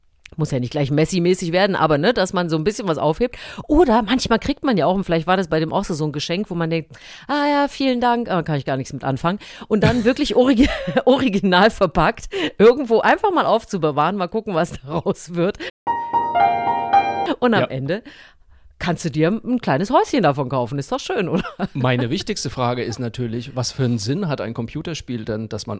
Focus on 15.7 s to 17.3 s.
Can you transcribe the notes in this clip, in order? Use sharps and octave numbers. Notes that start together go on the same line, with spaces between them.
A#5
A#5
F5
G5
A#5
G5